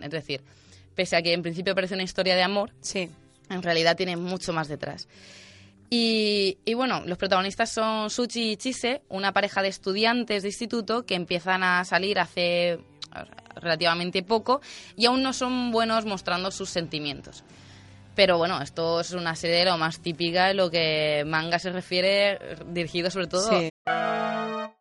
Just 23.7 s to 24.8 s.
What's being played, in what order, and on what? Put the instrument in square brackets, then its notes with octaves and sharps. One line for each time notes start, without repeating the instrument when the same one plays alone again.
[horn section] E3 [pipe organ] A3 D#5 [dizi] F5 [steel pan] F#5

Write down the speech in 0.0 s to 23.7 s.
Es decir, pese a que en principio parece una historia de amor, Sí. En realidad tiene mucho más detrás. Y, y bueno, los protagonistas son Suchi y Chise, una pareja de estudiantes de instituto que empiezan a salir hace eh, relativamente poco y aún no son buenos mostrando sus sentimientos. Pero bueno, esto es una serie de lo más típica en lo que manga se refiere, dirigido sobre todo Sí.